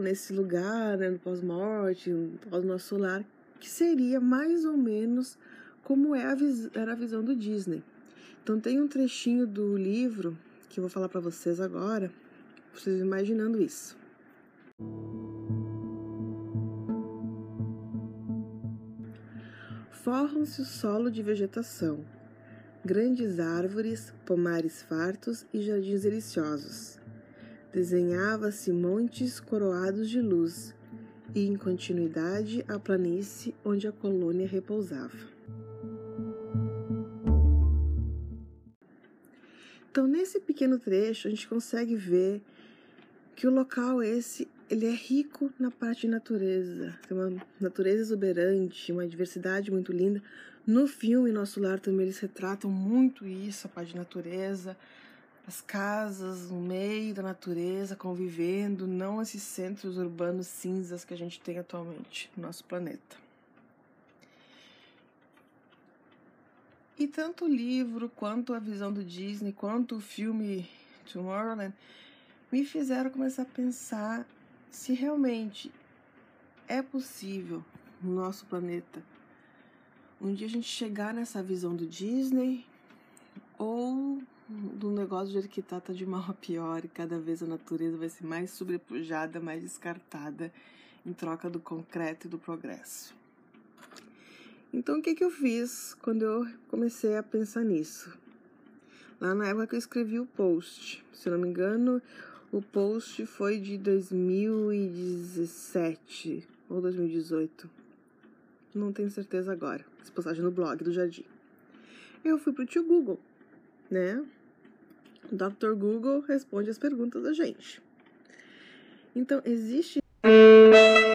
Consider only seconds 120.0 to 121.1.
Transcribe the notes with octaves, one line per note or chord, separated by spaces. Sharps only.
A3
E5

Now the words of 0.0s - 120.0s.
nesse lugar, né, no pós-morte, no pós-nosso lar, que seria mais ou menos como é a era a visão do Disney. Então tem um trechinho do livro que eu vou falar para vocês agora, vocês imaginando isso. Forram-se o solo de vegetação, grandes árvores, pomares fartos e jardins deliciosos. Desenhava-se montes coroados de luz, e em continuidade a planície onde a colônia repousava. Então, nesse pequeno trecho, a gente consegue ver que o local esse ele é rico na parte de natureza, tem uma natureza exuberante, uma diversidade muito linda. No filme Nosso Lar também eles retratam muito isso, a parte de natureza, as casas no meio da natureza, convivendo, não esses centros urbanos cinzas que a gente tem atualmente no nosso planeta. E tanto o livro, quanto a visão do Disney, quanto o filme Tomorrowland me fizeram começar a pensar se realmente é possível no nosso planeta um dia a gente chegar nessa visão do Disney ou do negócio jeito que tá, tá de mal a pior e cada vez a natureza vai ser mais sobrepujada, mais descartada em troca do concreto e do progresso. Então o que, que eu fiz quando eu comecei a pensar nisso? Lá na época que eu escrevi o post, se não me engano, o post foi de 2017 ou 2018. Não tenho certeza agora. Essa postagem no blog do Jardim. Eu fui pro tio Google, né? O Dr. Google responde as perguntas da gente. Então, existe